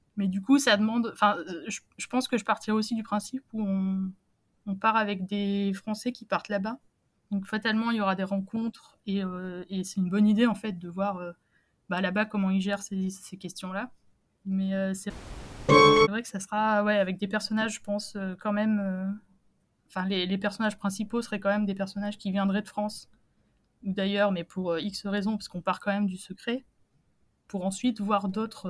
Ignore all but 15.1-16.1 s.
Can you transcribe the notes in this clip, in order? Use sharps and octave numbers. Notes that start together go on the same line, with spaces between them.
D3 G#3 D4 A4 C5 C#5 C#6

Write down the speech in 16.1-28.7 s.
vrai que ça sera ouais, avec des personnages, je pense, euh, quand même. euh, Enfin, les, personnages principaux seraient quand même des personnages qui viendraient de France ou d'ailleurs, mais pour euh, X raisons, parce qu'on part quand même du secret, pour ensuite voir d'autres,